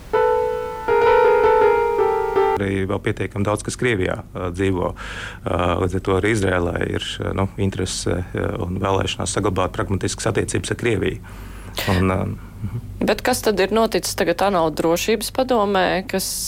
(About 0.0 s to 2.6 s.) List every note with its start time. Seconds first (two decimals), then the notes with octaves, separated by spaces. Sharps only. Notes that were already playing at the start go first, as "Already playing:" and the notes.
0.13 A4 B4
0.88 G#4 A#4
1.01 A#4
1.06 A4 B4
1.24 G#4 A#4
1.44 A4 B4
1.61 G#4 A#4
1.98 G4 A4
2.36 G4 A4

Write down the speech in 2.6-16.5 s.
arī vēl pietiekami daudz, kas Krievijā eh, dzīvo. Eh, līdz ar to arī Izrēlā ir nu, interese un vēlēšanās saglabāt pragmatiskas attiecības ar Krieviju. Un, uh, Bet kas tad ir noticis tagad ANO drošības padomē, kas